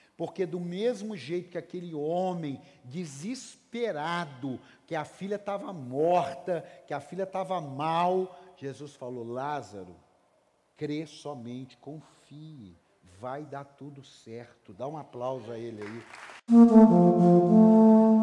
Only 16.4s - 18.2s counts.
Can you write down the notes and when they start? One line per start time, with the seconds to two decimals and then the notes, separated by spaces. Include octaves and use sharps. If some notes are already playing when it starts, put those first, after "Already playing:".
16.49 A#3
16.70 A3
16.89 F3
17.18 F3
17.48 A3